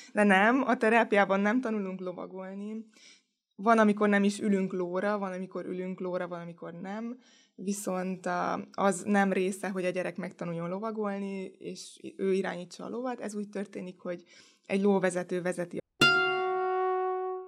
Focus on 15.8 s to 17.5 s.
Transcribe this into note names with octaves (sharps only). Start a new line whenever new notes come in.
F#4 F5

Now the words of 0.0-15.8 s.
de nem, a terápiában nem tanulunk lovagolni. Van, amikor nem is ülünk lóra, van, amikor ülünk lóra, van, amikor nem, viszont az nem része, hogy a gyerek megtanuljon lovagolni, és ő irányítsa a lovat. Ez úgy történik, hogy egy lóvezető vezeti